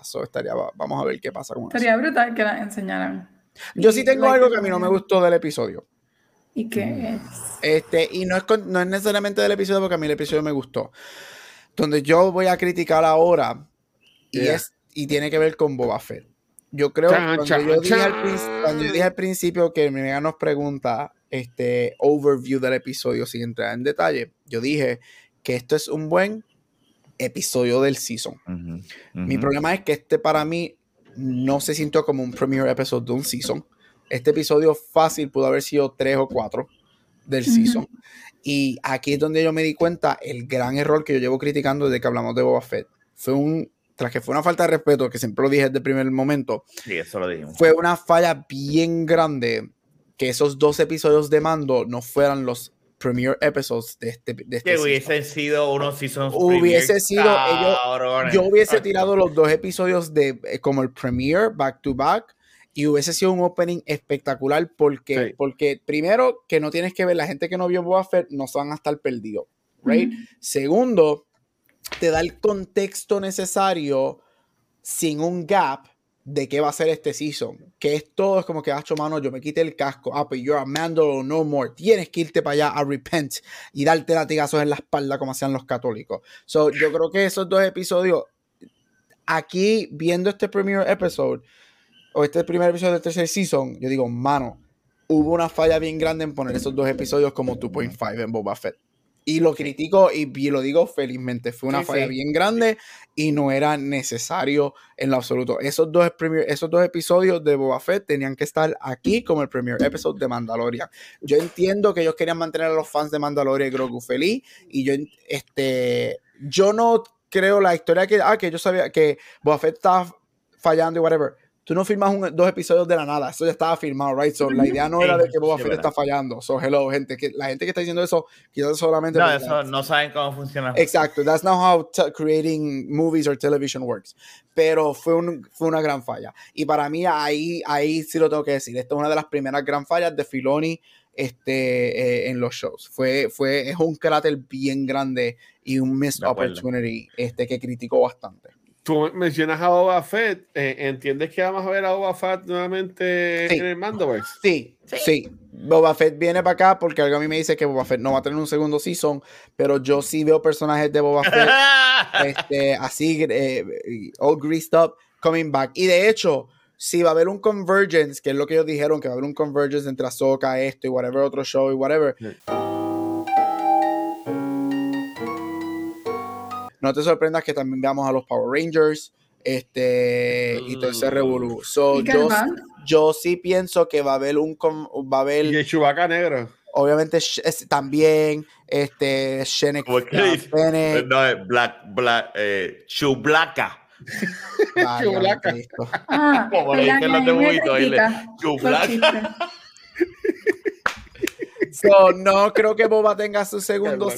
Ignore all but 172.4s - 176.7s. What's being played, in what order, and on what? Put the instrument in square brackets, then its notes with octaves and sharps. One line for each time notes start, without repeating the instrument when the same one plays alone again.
[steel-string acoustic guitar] G#2 E3 G3 B3 G4 [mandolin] D#5
[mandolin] G5
[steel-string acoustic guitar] E3 G#3 D#4 G#4 [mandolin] E5
[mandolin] G5
A#5
[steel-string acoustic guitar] C#3 G3 C#4 G4 A#4
[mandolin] A#5
A#5
[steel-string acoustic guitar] G2 E3 A#3 [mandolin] B5
[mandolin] C#6
B5
B5
[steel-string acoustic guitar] G2 G3 B3 G4 A#4 [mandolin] C#6
[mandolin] D#6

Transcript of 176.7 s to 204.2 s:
no te sorprendas que también veamos a los Power Rangers, este, y todo ese revolú. So, ¿Y yo? Yo sí pienso que va a haber un, con- va a haber, Y el Chewbacca negro. obviamente, es- también, este, Shenek No, es Black, Black, eh, Chublaca. Chewbacca. Ah, Como no creo que Boba tenga su segundo bueno.